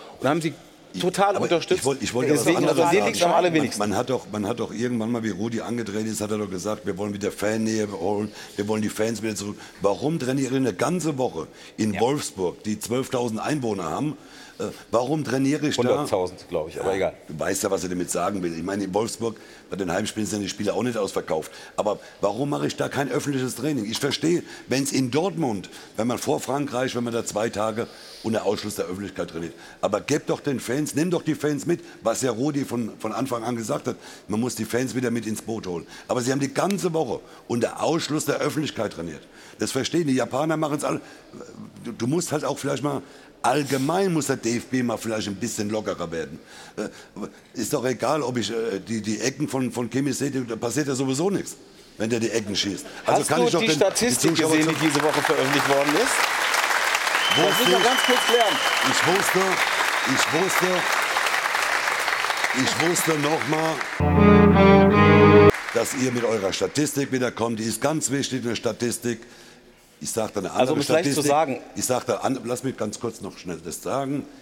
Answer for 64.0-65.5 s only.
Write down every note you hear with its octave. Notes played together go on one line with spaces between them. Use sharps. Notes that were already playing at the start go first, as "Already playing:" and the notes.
Already playing: F2 D3
G#3
G3
G2 D#3 G#3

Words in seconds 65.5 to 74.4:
dass ihr mit eurer Statistik wiederkommt. Die ist ganz wichtig, eine Statistik. Ich sage da eine andere Also, um Statistik. zu sagen- Ich sage da, an- lass mich ganz kurz noch schnell das sagen.